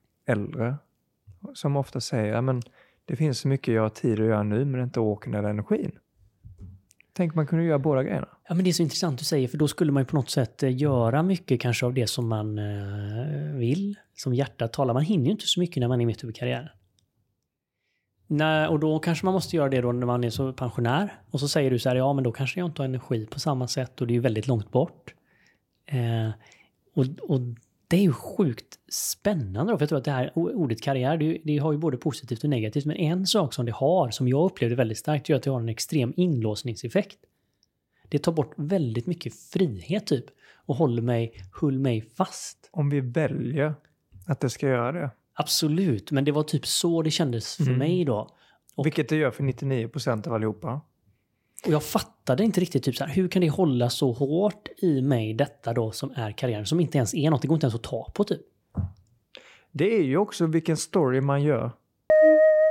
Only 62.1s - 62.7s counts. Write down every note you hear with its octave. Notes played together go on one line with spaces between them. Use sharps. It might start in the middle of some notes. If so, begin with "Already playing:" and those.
Already playing: D#5
D#4